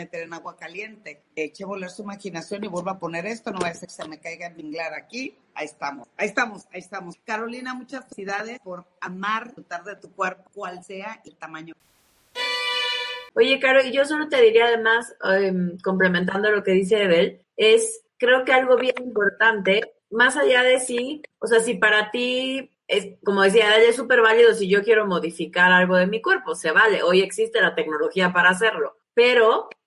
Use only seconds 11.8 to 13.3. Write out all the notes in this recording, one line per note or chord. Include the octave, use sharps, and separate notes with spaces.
B4 D5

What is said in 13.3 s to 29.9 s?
Oye, Caro, y yo solo te diría además, em, complementando lo que dice Ebel, es creo que algo bien importante, más allá de si, o sea, si para ti es, como decía, es súper válido si yo quiero modificar algo de mi cuerpo, se vale, hoy existe la tecnología para hacerlo, pero